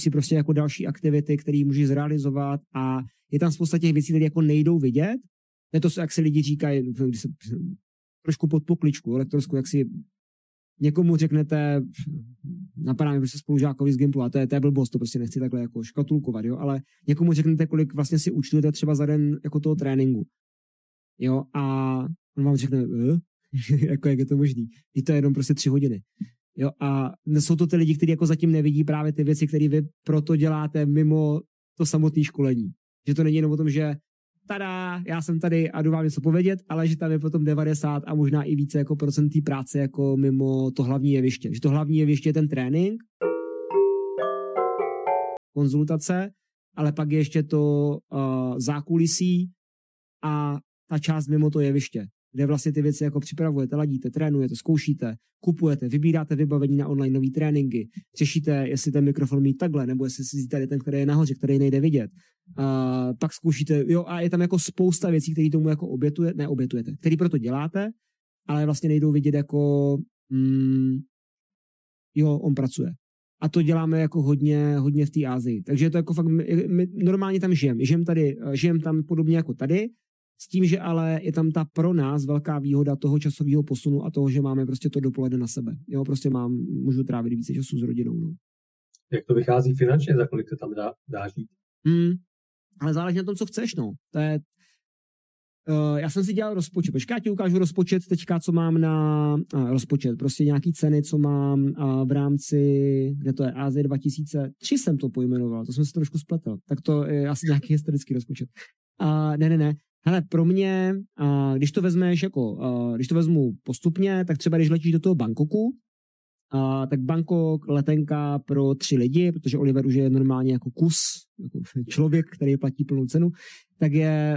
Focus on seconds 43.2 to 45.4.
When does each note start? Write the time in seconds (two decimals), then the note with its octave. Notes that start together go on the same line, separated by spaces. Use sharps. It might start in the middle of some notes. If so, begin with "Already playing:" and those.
43.21 E4 G#4 A4 B4
43.70 G4 A#5
44.18 C5 D#5 E5 D6
44.56 F#4 A#4 C5 D5 F#5
44.79 G#4 A4 F5 G5
45.07 C#5 E5 F#5 G#5 A5